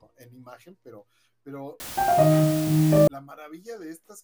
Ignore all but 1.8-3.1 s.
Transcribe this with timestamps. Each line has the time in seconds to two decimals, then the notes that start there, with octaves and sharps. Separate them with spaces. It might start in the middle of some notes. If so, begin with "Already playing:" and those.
1.97 G5
2.08 F5
2.17 D#3 D#5
2.43 D#3
2.67 D#3
2.92 G#3 D5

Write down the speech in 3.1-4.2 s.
la maravilla de estas